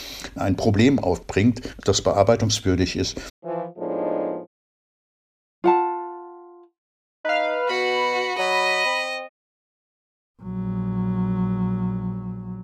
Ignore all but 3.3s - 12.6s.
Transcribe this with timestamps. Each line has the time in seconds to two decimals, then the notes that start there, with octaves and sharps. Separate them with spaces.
3.44 E3 F3
3.79 A2 F3 G#3 B3 D4 D#4
5.64 F4 F#5 A5
7.25 D#4 B4 F5
7.69 B2 F#4 B5
8.38 F#3 D#5
8.86 C4
10.41 A#1 F#3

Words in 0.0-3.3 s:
ein Problem aufbringt, das bearbeitungswürdig ist.